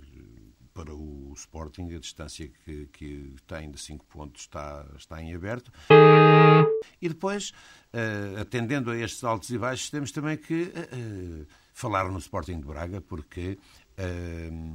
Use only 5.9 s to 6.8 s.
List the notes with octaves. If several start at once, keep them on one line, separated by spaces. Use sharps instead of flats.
D#3 G#4 A4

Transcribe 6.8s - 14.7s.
E depois, atendendo a estes altos e baixos, temos também que falar no Sporting de Braga, porque